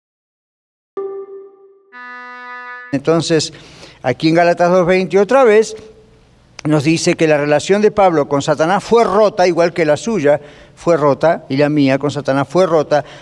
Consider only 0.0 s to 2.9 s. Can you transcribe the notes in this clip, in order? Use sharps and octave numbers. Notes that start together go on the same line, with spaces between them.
G4
B3